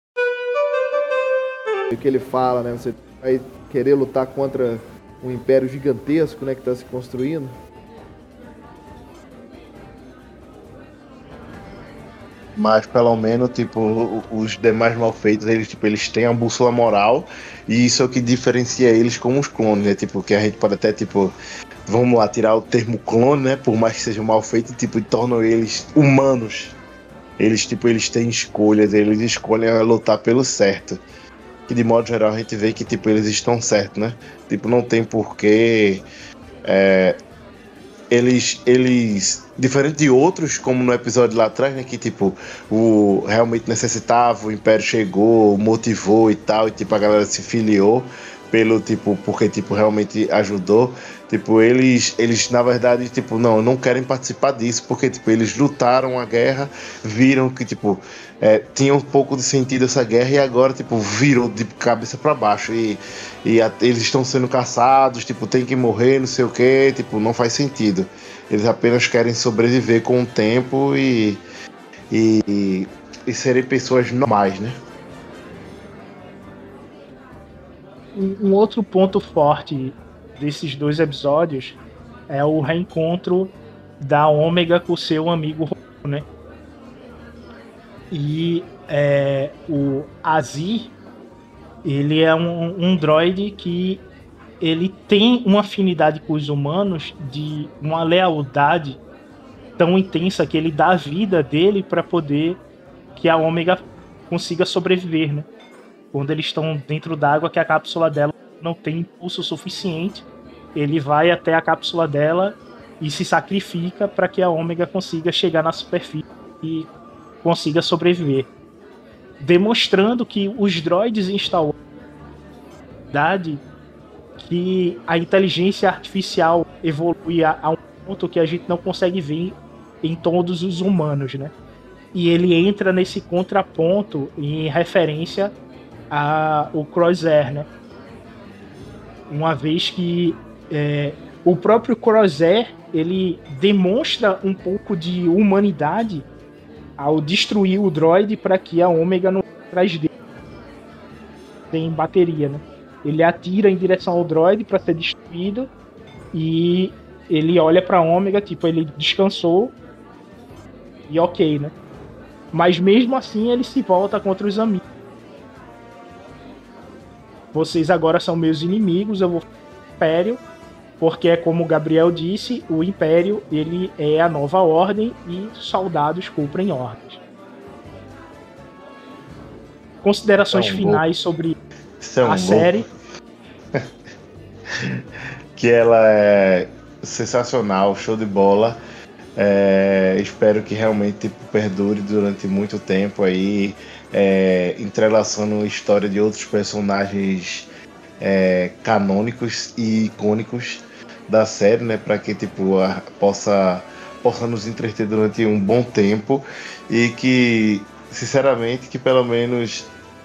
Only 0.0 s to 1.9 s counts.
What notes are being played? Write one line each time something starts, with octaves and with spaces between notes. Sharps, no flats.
B4
D5
C5
D5
C5
A4
G4